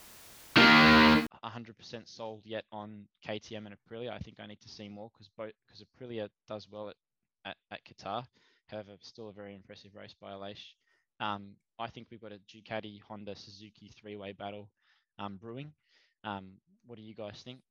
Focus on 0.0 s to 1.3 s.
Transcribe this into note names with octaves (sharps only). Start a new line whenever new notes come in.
D#3 A#3